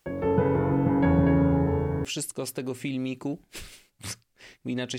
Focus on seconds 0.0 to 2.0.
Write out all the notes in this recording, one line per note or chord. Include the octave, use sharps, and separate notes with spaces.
F#1 C#5
F#1 A4
C#3 B4
F#1
F#1
C#3
E2 C#5
C#3
C#5
F#1
F#1 G#4
E2 A4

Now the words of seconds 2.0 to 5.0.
wszystko z tego filmiku. Inaczej